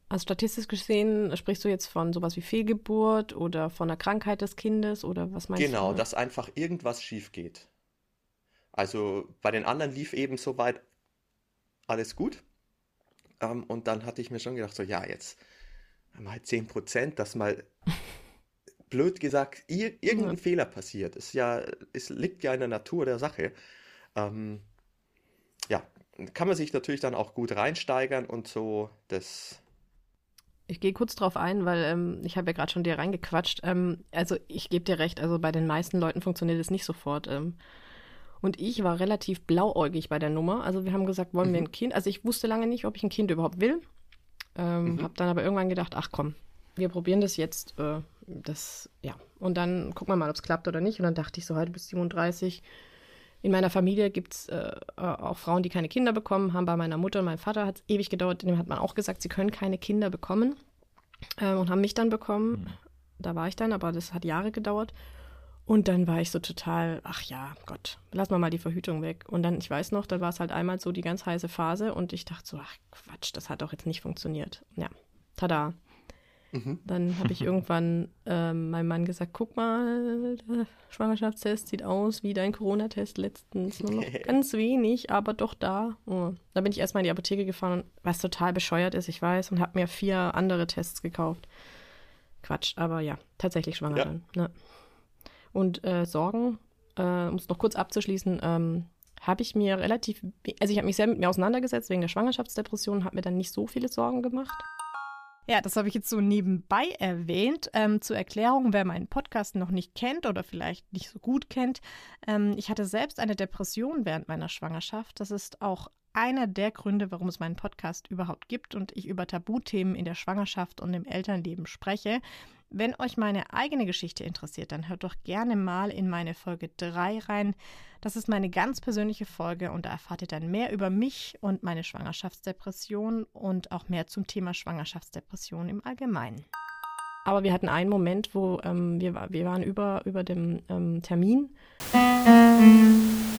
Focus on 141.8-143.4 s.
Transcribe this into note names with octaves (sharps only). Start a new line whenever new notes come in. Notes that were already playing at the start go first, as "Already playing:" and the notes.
B3
A#3
A3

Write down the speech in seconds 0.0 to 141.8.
Also statistisch gesehen sprichst du jetzt von sowas wie Fehlgeburt oder von einer Krankheit des Kindes oder was meinst genau, du? Genau, dass einfach irgendwas schief geht. Also bei den anderen lief eben soweit alles gut. Ähm, und dann hatte ich mir schon gedacht, so ja, jetzt mal 10 Prozent, dass mal blöd gesagt ir irgendein ja. Fehler passiert. Es ja, es liegt ja in der Natur der Sache. Ähm, ja, kann man sich natürlich dann auch gut reinsteigern und so das. Ich gehe kurz drauf ein, weil ähm, ich habe ja gerade schon dir reingequatscht. Ähm, also ich gebe dir recht, also bei den meisten Leuten funktioniert es nicht sofort. Ähm, und ich war relativ blauäugig bei der Nummer. Also wir haben gesagt, wollen mhm. wir ein Kind? Also ich wusste lange nicht, ob ich ein Kind überhaupt will. Ähm, mhm. Hab dann aber irgendwann gedacht, ach komm, wir probieren das jetzt. Äh, das, ja. Und dann gucken wir mal, ob es klappt oder nicht. Und dann dachte ich so, heute bis 37. In meiner Familie gibt's äh, auch Frauen, die keine Kinder bekommen haben. Bei meiner Mutter und meinem Vater hat es ewig gedauert. Dem hat man auch gesagt, sie können keine Kinder bekommen. Äh, und haben mich dann bekommen. Mhm. Da war ich dann, aber das hat Jahre gedauert. Und dann war ich so total, ach ja, Gott, lass mal mal die Verhütung weg. Und dann, ich weiß noch, da war es halt einmal so die ganz heiße Phase und ich dachte so, ach Quatsch, das hat doch jetzt nicht funktioniert. Ja, tada. Mhm. Dann habe ich irgendwann ähm, meinem Mann gesagt, guck mal, der Schwangerschaftstest sieht aus wie dein Corona-Test letztens. Nur noch ganz wenig, aber doch da. Oh. Da bin ich erstmal in die Apotheke gefahren, was total bescheuert ist, ich weiß, und habe mir vier andere Tests gekauft. Quatsch, aber ja, tatsächlich schwanger ja. dann. Ne? Und äh, Sorgen, äh, um es noch kurz abzuschließen, ähm, habe ich mir relativ, also ich habe mich sehr mit mir auseinandergesetzt wegen der Schwangerschaftsdepression, habe mir dann nicht so viele Sorgen gemacht. Ja, das habe ich jetzt so nebenbei erwähnt. Ähm, zur Erklärung, wer meinen Podcast noch nicht kennt oder vielleicht nicht so gut kennt. Ähm, ich hatte selbst eine Depression während meiner Schwangerschaft. Das ist auch einer der Gründe, warum es meinen Podcast überhaupt gibt und ich über Tabuthemen in der Schwangerschaft und im Elternleben spreche. Wenn euch meine eigene Geschichte interessiert, dann hört doch gerne mal in meine Folge 3 rein. Das ist meine ganz persönliche Folge und da erfahrt ihr dann mehr über mich und meine Schwangerschaftsdepression und auch mehr zum Thema Schwangerschaftsdepression im Allgemeinen. Aber wir hatten einen Moment, wo ähm, wir, wir waren über, über dem ähm, Termin